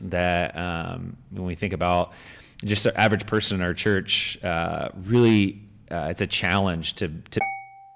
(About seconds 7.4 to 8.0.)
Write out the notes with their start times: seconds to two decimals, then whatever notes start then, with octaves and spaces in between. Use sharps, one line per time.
7.41 G5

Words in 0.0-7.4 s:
That um, when we think about just the average person in our church, uh, really uh, it's a challenge to to